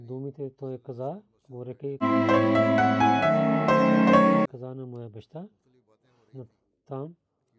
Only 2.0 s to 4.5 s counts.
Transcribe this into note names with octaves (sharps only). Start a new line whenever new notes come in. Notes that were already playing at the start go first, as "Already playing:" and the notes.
Already playing: A2 G#3 C4 E4 E5 C6
C5
C#5
E5
F#5
G#5
D#3 F#3 A3 C#4 E5
C5
C5
C#5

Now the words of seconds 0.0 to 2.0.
думите той каза, говорейки